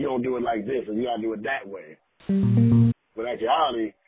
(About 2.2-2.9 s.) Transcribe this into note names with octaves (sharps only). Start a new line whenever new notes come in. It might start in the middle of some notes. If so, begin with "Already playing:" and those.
G3
A#2
A#3
A#2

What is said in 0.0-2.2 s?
don't do it like this, or you gotta do it that way.